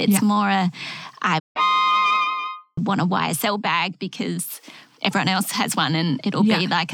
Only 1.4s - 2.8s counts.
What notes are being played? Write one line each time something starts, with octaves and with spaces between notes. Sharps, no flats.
C6 D#6